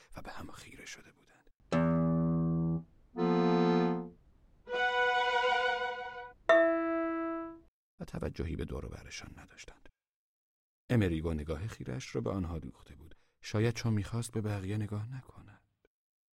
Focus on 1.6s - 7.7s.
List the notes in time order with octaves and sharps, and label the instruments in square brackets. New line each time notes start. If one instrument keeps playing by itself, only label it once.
[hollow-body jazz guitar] E2
[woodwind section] F3 A#3 B3 F4 A4
[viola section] B4 F#5
[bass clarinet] E4 [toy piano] E5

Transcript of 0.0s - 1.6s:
و به هم خیره شده بودند